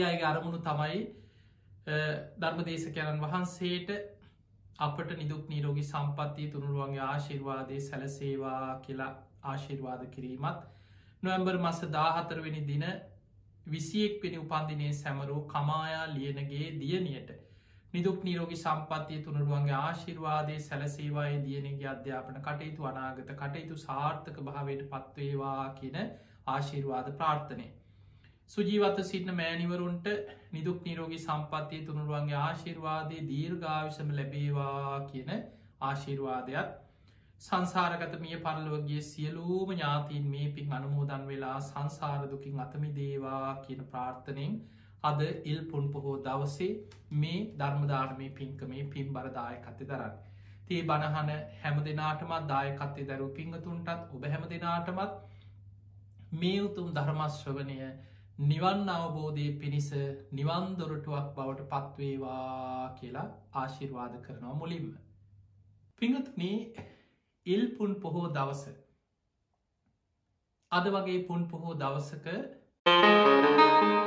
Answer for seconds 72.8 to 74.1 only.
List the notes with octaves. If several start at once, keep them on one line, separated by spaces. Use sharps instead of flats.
F3
G#3
C#3
D3
D#4
G#3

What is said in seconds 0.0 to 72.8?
අයගේ අරමුණු තමයි ධර්මදේශකයණන් වහන්සේට අපට නිදුක් නීරෝගි සම්පත්තිය තුනුරුවන්ගේ ආශිර්වාදය සැලසේවා කියලා ආශිර්වාද කිරීමත් නොවම්බර් මස දාහතරවෙනි දින විසියෙක් වෙනි උපන්දිනය සැමරූ කමායා ලියනගේ දියනියට නිදුක් නීරෝගි සම්පත්තිය තුනරුවන්ගේ ආශිර්වාදය සැලසේවායේ දියනගේ අධ්‍යාපන කටයුතු අනාගත කටයුතු සාර්ථක භාවයට පත්වේවා කියන ආශිර්වාද ප්‍රාර්ථනය. සුජීවත සිටින මෑනිවරුන්ට නිදුක් නීරෝගි සම්පත්තිය තුනුරුවන්ගේ ආශිර්වාදය දීර්ගාවිශම ලැබේවා කියන ආශිර්වාදයක් සංසාරගත මිය පරලොවගේ සියලූම ඥාතීන් මේ පින් අනමෝදන් වෙලා සංසාරදුකින් අතමි දේවා කියන ප්‍රාර්ථනයෙන් අද ඉල් පුන් පොහෝ දවසේ මේ ධර්මධාර්මය පින්කමේ පින් බරදායකත්ය දරන්න. තිේ බණහන හැම දෙනාටමත් දායකත්තේ දරු පිංහතුන්ටත් ඔබ හැම දෙනාටමත් මේ උතුම් ධර්මශ්‍රවනය නිවන් අවබෝධය පිණිස නිවන්දොරටුවක් බවට පත්වේවා කියලා ආශිර්වාද කරනවා මුලින්ම. පිංහතුනේ ඉල් පුන් පොහෝ දවස අද වගේ පුන් පොහෝ දවසක